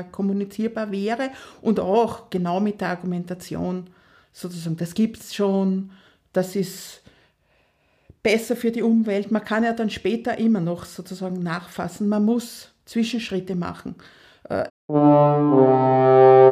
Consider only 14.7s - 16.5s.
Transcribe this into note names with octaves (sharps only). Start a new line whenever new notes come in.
D3
C3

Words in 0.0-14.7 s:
kommunizierbar wäre und auch genau mit der Argumentation sozusagen, das gibt es schon, das ist besser für die Umwelt. Man kann ja dann später immer noch sozusagen nachfassen. Man muss Zwischenschritte machen. Äh,